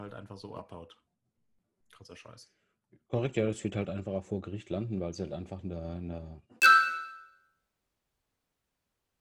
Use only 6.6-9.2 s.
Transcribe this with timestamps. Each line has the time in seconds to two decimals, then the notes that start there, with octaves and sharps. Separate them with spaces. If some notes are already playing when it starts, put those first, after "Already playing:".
6.62 E6 F#6 G6 E7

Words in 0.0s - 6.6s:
halt einfach so abhaut. Krasser Scheiß. Korrekt, ja, das wird halt einfach auch vor Gericht landen, weil es halt einfach eine, eine,